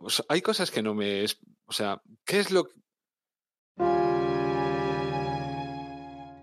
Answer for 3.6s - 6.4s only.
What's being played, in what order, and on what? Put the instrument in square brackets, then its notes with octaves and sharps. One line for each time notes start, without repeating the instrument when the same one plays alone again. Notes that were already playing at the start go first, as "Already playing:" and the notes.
[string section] D#2 C#3 G#5 [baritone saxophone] G3 [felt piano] F4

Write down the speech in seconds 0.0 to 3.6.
O sea, hay cosas que no me... O sea, ¿qué es lo...